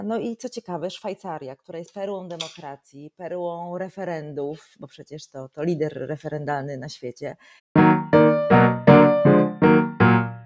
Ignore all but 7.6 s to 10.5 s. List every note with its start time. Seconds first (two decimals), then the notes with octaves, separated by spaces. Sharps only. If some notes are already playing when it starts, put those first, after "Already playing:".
7.75 D#3 F#3 A#3
8.13 D#3 A#3 D5
8.50 B2 F#3 A#3
8.87 D3 F#3 A#3 D5
9.25 D3 F3 G#3
9.62 D#3 F#3 A#3
10.00 A#2 F#3 A#3